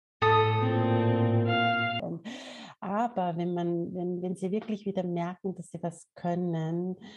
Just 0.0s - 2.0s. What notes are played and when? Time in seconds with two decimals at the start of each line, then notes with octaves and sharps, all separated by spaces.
0.22 A2 A4 D#6
0.59 A#2 C4
1.47 F5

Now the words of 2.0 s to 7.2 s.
Und, aber wenn man, wenn, wenn sie wirklich wieder merken, dass sie was können,